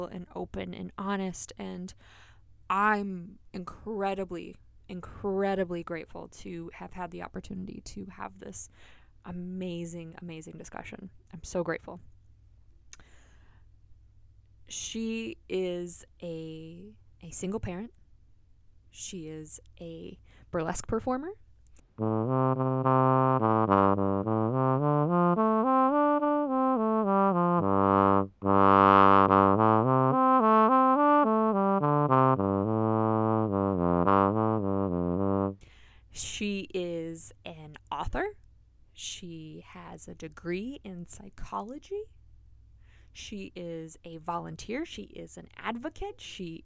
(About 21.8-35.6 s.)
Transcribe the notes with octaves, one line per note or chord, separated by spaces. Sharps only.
A2
C3
C3
C3
A2
G2
G2
A2
C3
D3
F3
A3
C4
D4
D4
C4
A3
G3
F3
G2
G2
G2
A2
C3
C4
A3
C4
D4
A3
G3
D3
C3
G2
A2
G2
F2
G2
A2
G2
F2
G2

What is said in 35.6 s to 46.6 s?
She is an author. She has a degree in psychology. She is a volunteer. She is an advocate. She